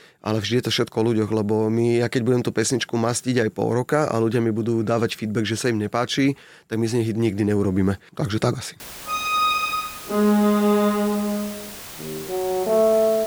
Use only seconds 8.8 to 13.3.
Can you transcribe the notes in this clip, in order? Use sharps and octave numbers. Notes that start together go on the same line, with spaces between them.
D#6
G#3
D#2
F#3
A3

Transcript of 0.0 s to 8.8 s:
ale vždy je to všetko o ľuďoch, lebo my, ja keď budem tú pesničku mastiť aj pol roka a ľudia mi budú dávať feedback, že sa im nepáči, tak my z nich nikdy neurobíme. Takže tak asi.